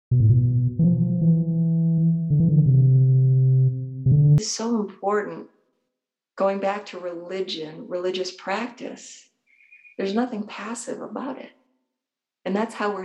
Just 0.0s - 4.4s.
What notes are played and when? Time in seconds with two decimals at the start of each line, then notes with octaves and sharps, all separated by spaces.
0.11 B2
0.20 A2
0.29 B2
0.79 E3
0.84 F3
1.21 E3
2.30 D3
2.40 E3
2.48 D3
2.66 C3
4.06 C3
4.12 D3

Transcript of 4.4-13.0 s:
is so important. Going back to religion, religious practice, there's nothing passive about it. And that's how we're